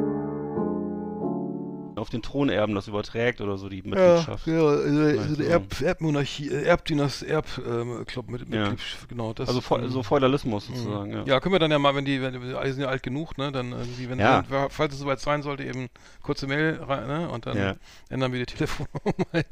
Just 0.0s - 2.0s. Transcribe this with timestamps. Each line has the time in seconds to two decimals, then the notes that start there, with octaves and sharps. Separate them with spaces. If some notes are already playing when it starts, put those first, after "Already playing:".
Already playing: D2 D3 G#3 D4 G#4
0.55 F2 F3 G#3 D4
1.20 D3 F#3 A3 C#4 F4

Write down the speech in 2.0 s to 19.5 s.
auf den Thronerben das überträgt oder so, die Mitgliedschaft. Ja, also, Meinst also du? der Erb, Erbmonarchie, äh, Erbdieners, Erbclub mit, mit Ja. Genau. Das, Also Fe ähm, so Feudalismus Mhm. sozusagen, ja. Ja, können wir dann ja mal, wenn die, wenn die alle sind ja alt genug, ne, dann irgendwie, wenn, Ja. wenn falls es soweit sein sollte, eben kurze Mail rein, ne, und dann Ja. ändern wir die Telefonnummer.